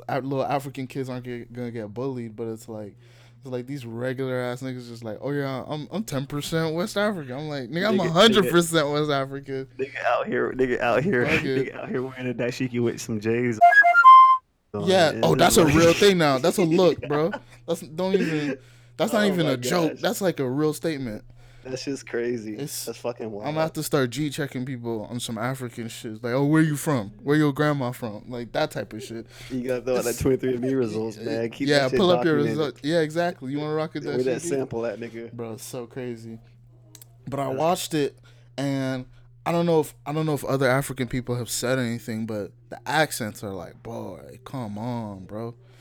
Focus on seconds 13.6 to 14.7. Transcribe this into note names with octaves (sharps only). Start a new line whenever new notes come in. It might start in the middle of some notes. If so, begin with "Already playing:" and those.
F5
G#6
F5
F6
C6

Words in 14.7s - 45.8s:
on. Yeah. Oh, that's a real thing now. That's a look, bro. That's don't even. That's not Oh even a joke. That's like a real statement. That's just crazy. It's- that's fucking wild. I'm gonna have to start G checking people on some African shit. Like, oh, where you from? Where your grandma from? Like that type of shit. You gotta throw out that 23andMe results, man. Keep yeah, pull up your results. Yeah, exactly. You want to rock with that Where that sample at, nigga? bro it's so crazy but i watched it and i don't know if i don't know if other african people have said anything but the accents are like boy come on bro